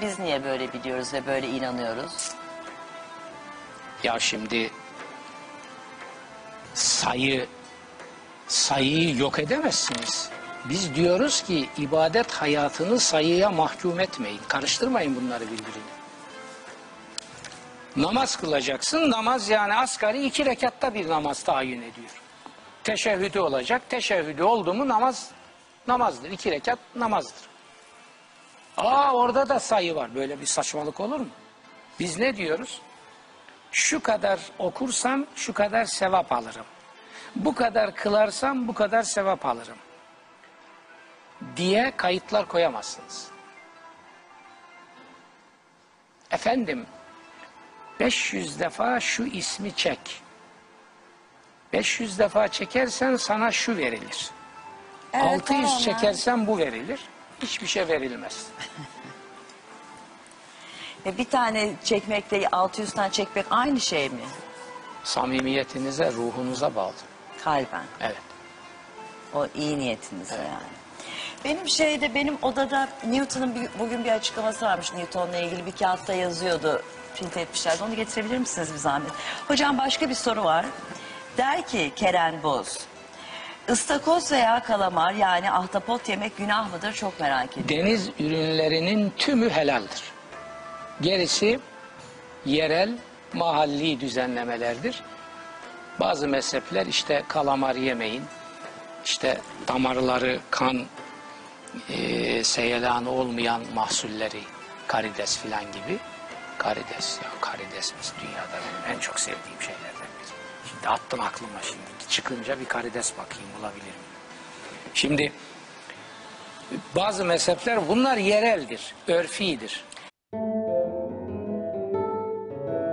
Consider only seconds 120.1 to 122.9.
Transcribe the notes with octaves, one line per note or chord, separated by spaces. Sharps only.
A3
F3
E2
F#2
G#3
E3
G3
A4
C#3
E3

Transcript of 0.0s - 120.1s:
Biz niye böyle biliyoruz ve böyle inanıyoruz? Ya şimdi sayı sayıyı yok edemezsiniz. Biz diyoruz ki ibadet hayatını sayıya mahkum etmeyin. Karıştırmayın bunları birbirine. Namaz kılacaksın. Namaz yani asgari iki rekatta bir namaz tayin ediyor. Teşehhüdü olacak. Teşehhüdü oldu mu namaz namazdır. İki rekat namazdır. Aa orada da sayı var. Böyle bir saçmalık olur mu? Biz ne diyoruz? Şu kadar okursam şu kadar sevap alırım. Bu kadar kılarsam bu kadar sevap alırım. Diye kayıtlar koyamazsınız. Efendim 500 defa şu ismi çek. 500 defa çekersen sana şu verilir. Evet, 600 tamam, çekersen bu verilir. Hiçbir şey verilmez. Ve bir tane çekmekle 600 tane çekmek aynı şey mi? Samimiyetinize, ruhunuza bağlı. Kalben. Evet. O iyi niyetinize yani. Benim şeyde benim odada Newton'un bir- bugün bir açıklaması varmış Newton'la ilgili bir kağıtta yazıyordu. Print etmişlerdi. Onu getirebilir misiniz bir zahmet? Hocam başka bir soru var. Der ki Keren Boz. Istakoz veya kalamar yani ahtapot yemek günah mıdır? Çok merak ediyorum. Deniz ürünlerinin tümü helaldir. Gerisi yerel, mahalli düzenlemelerdir. Bazı mezhepler işte kalamar yemeyin, işte damarları kan e, seyelanı olmayan mahsulleri, karides filan gibi. Karides ya karides biz dünyada benim en çok sevdiğim şeylerden biri. Şimdi attım aklıma şimdi. Çıkınca bir karides bakayım bulabilir miyim? Şimdi bazı mezhepler bunlar yereldir, örfidir.